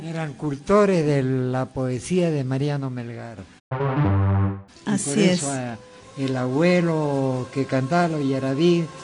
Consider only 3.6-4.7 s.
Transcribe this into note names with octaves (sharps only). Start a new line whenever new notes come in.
C3
C#3
C3
D3
G2